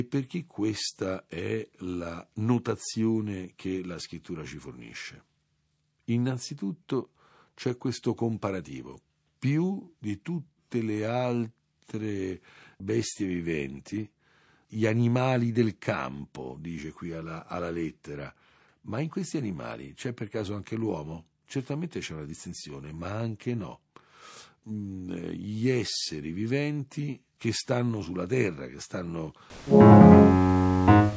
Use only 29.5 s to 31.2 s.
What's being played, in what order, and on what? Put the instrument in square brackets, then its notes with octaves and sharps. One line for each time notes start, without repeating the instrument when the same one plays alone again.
[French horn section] C#3 F3 G#3
[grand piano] A2
G#2
F2
F#2
G#2